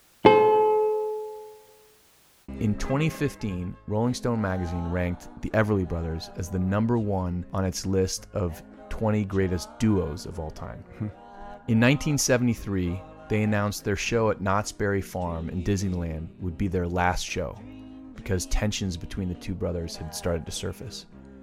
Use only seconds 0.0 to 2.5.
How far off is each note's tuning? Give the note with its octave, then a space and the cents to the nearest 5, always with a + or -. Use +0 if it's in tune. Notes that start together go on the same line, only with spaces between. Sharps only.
A4 -40 C5 +0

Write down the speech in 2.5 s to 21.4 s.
In 2015, Rolling Stone magazine ranked the Everly Brothers as the number one on its list of 20 greatest duos of all time. In 1973, they announced their show at Knott's Berry Farm in Disneyland would be their last show because tensions between the two brothers had started to surface.